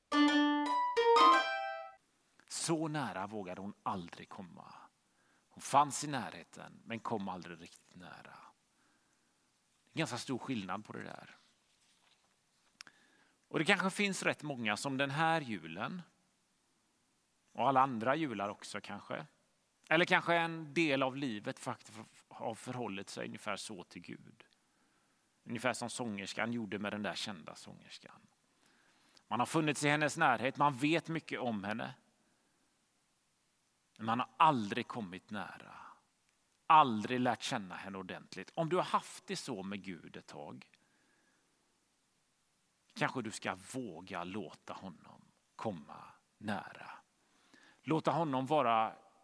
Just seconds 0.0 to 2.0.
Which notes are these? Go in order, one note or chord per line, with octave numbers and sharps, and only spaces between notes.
D4 D5
D4
B5
A#4
E4 A4 C6 D#6
E5 G5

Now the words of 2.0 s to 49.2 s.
Så nära vågade hon aldrig komma. Hon fanns i närheten men kom aldrig riktigt nära. Det är ganska stor skillnad på det där. Och det kanske finns rätt många som den här julen och alla andra jular också kanske. Eller kanske en del av livet faktiskt har förhållit sig ungefär så till Gud. Ungefär som sångerskan gjorde med den där kända sångerskan. Man har funnits i hennes närhet, man vet mycket om henne. Men man har aldrig kommit nära. Aldrig lärt känna henne ordentligt. Om du har haft det så med Gud ett tag kanske du ska våga låta honom komma nära. Låta honom vara